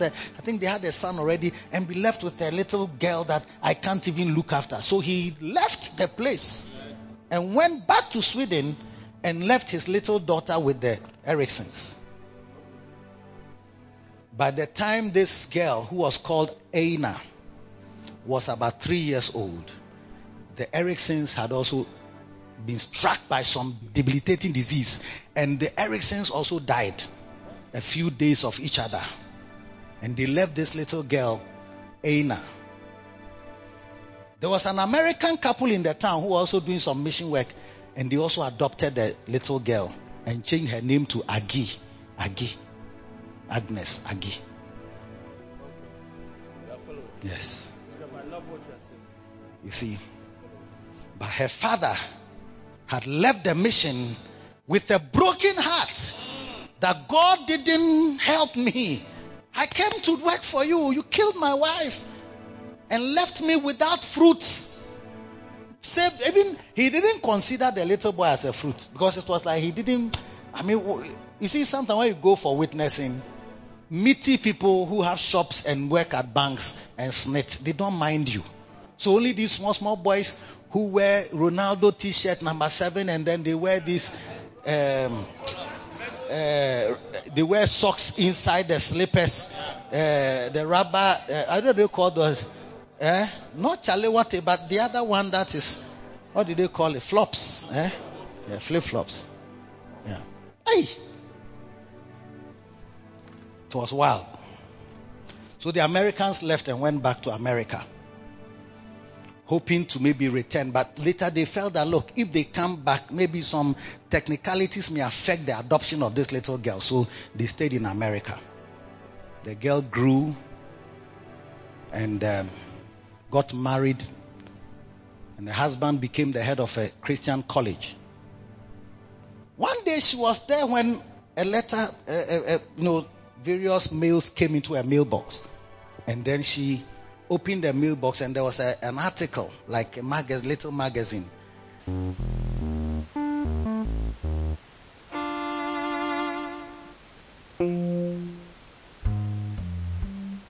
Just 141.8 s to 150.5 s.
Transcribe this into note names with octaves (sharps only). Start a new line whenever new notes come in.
F#2
E1
D#2
D4
D#2
A3
A1
D#2
D4 F4
F3
G#2
F2
G3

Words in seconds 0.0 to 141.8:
a, I think they had a son already and be left with a little girl that I can't even look after. So he left the place and went back to Sweden and left his little daughter with the Ericsons. By the time this girl, who was called Aina, was about three years old, the Ericsons had also been struck by some debilitating disease, and the Ericsons also died a few days of each other. And they left this little girl, Aina. There was an American couple in the town who were also doing some mission work, and they also adopted the little girl and changed her name to Agi. Agi. Agnes Agi. Yes. You see, but her father had left the mission with a broken heart that God didn't help me. I came to work for you. You killed my wife and left me without fruits. Even he didn't consider the little boy as a fruit because it was like he didn't. I mean, you see, sometimes when you go for witnessing, meaty people who have shops and work at banks and snit, they don't mind you. So only these small, small boys who wear Ronaldo t-shirt number seven and then they wear this, um, uh, they wear socks inside the slippers, uh, the rubber, uh, I don't know they call those, eh? not chalewate, but the other one that is, what do they call it? Flops, eh? Yeah, flip flops. Yeah. Hey! It was wild. So the Americans left and went back to America hoping to maybe return, but later they felt that look, if they come back, maybe some technicalities may affect the adoption of this little girl. So they stayed in America. The girl grew and um, got married, and the husband became the head of a Christian college. One day she was there when a letter, uh, uh, uh, you know, various mails came into her mailbox, and then she opened the mailbox and there was a, an article, like a magazine, little magazine.